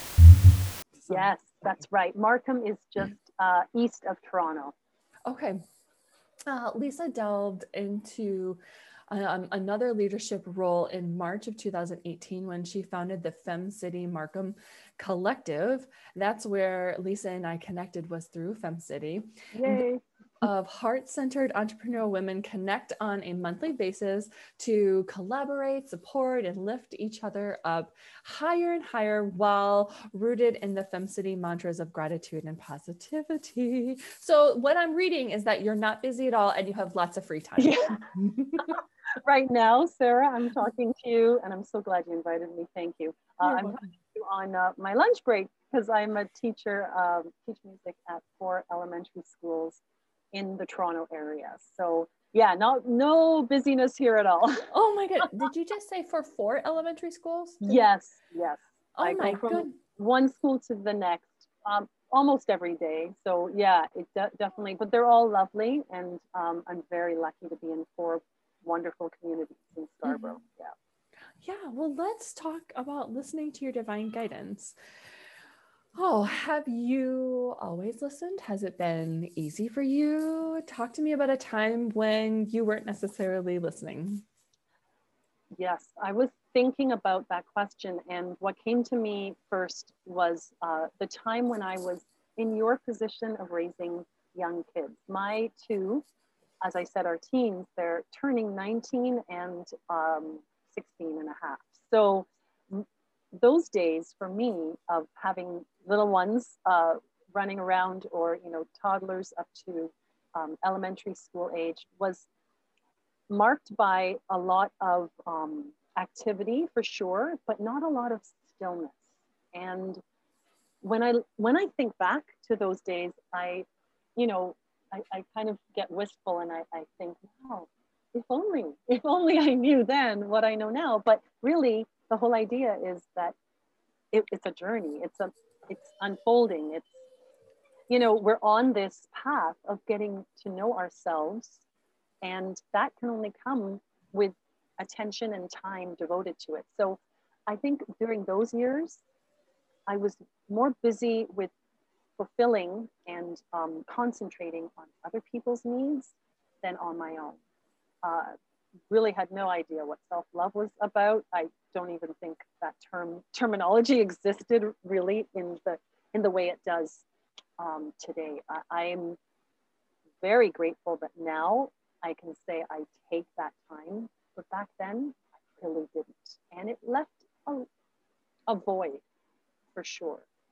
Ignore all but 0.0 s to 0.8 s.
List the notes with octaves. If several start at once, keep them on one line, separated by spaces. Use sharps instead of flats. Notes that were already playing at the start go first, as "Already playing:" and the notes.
E2
F#2
F#2